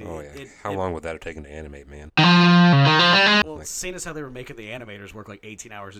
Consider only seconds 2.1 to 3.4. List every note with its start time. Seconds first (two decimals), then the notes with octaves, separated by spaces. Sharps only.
2.19 D#3
2.23 F3
2.73 C#3
2.86 D#3
2.99 F3
3.13 G3
3.26 G#3